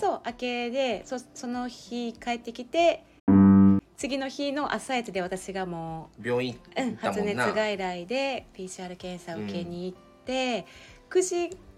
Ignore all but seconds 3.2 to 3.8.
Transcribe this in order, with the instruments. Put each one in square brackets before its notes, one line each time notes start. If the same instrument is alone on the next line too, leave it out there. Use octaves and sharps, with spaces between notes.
[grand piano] G2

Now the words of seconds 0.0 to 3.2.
そう明けでそその日帰ってきて